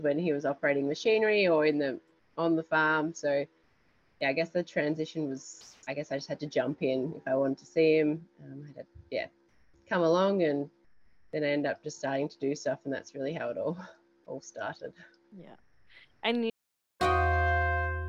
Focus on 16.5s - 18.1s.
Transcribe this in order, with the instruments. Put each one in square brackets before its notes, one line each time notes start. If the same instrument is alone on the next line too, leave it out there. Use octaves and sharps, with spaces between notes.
[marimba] E2 [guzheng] F#4 D#5 G5 [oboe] C5 [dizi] F5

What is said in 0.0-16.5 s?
when he was operating machinery or in the on the farm. So yeah, I guess the transition was I guess I just had to jump in if I wanted to see him. Um, I had to, yeah, come along and then I end up just starting to do stuff and that's really how it all all started. Yeah. And